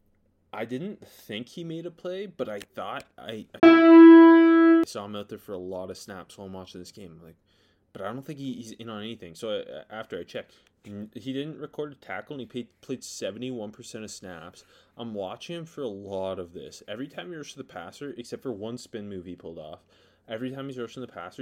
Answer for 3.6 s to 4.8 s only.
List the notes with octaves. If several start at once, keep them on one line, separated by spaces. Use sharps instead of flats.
E4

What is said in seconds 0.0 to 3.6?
I didn't think he made a play, but I thought I, I